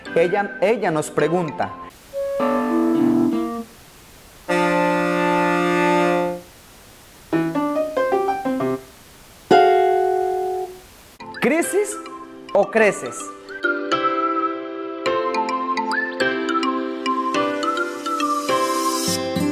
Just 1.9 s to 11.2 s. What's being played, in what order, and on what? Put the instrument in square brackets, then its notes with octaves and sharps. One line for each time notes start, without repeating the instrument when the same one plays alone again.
[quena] C#5
[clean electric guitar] B3 A4 D5
[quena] E4
[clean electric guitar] B2 D3
A#3
[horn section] F3 D4
[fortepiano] E3
D4
D#5
C5
G4
G5
C4
C3
[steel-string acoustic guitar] F#4 G#4 F5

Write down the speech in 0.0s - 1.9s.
ella, ella nos pregunta,